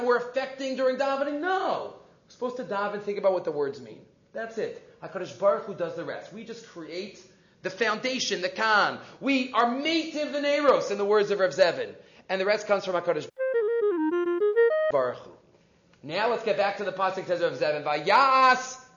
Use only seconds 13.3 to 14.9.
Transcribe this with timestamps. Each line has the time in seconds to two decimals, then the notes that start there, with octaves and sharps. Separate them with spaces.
13.39 C5
13.54 A#4
13.61 G#4
13.68 A#4
13.82 G#4
13.91 F4
13.97 D#4
14.11 F4
14.26 F4
14.40 G#4
14.56 A#4
14.70 D#5